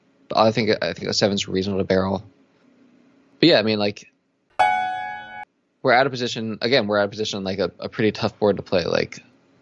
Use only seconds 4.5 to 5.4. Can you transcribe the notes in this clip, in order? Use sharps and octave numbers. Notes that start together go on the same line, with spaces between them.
F#5 G#5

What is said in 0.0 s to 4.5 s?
I think I think a seven's reasonable to barrel. But yeah, I mean, like